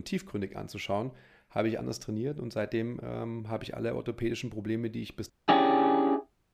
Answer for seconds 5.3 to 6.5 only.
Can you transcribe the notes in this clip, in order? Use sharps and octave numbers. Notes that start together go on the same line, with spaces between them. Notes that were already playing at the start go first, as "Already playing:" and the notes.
C#4 D4 E4 G4 G#4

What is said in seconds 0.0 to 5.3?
tiefgründig anzuschauen, habe ich anders trainiert und seitdem ähm, habe ich alle orthopädischen Probleme, die ich bis